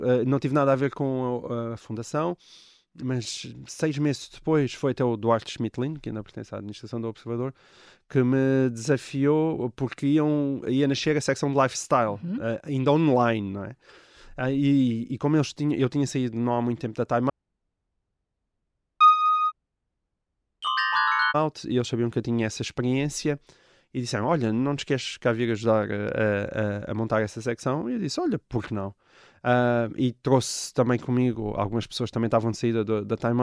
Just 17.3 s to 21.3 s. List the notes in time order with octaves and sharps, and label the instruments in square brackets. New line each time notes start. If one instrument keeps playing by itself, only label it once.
[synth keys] D#6
[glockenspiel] C6 D6 D#6 F#7 G7
G6 A6 A#6 F7
A5 B5 C6 D6 F#6 G#6
E6 C#7
F#6 G7